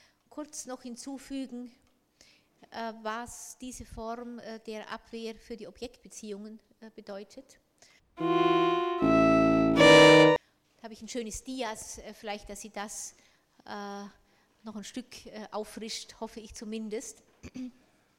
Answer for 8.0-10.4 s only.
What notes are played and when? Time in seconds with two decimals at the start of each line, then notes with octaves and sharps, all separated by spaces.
8.20 E3 F4 F#4
9.01 A1 E5
9.77 D#3 B4 D5 A#5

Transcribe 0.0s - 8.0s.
kurz noch hinzufügen, äh, was diese Form äh, der Abwehr für die Objektbeziehungen äh, bedeutet.